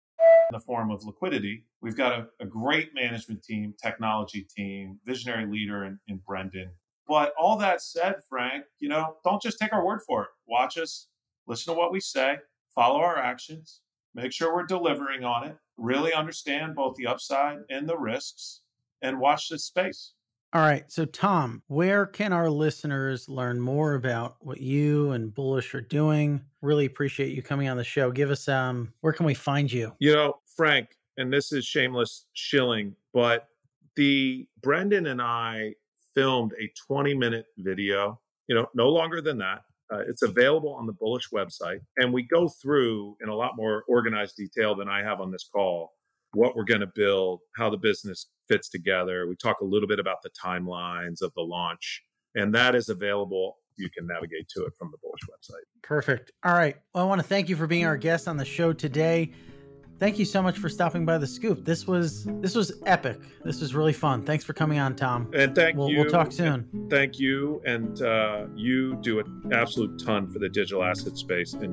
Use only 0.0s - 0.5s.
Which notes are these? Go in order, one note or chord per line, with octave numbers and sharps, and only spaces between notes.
E5